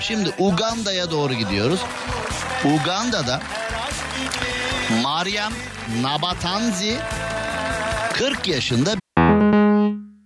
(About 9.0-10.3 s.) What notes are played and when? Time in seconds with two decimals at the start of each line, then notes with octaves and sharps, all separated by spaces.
9.17 E2
9.29 G#3
9.41 G#3
9.53 G#3